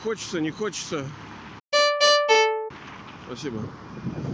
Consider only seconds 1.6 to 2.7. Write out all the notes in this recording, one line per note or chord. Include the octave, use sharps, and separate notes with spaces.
D5
D5
A4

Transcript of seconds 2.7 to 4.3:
Спасибо.